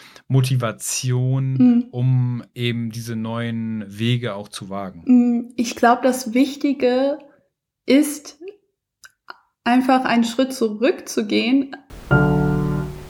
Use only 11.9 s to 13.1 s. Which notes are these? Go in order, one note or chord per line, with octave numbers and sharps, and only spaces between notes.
B1 D3 F6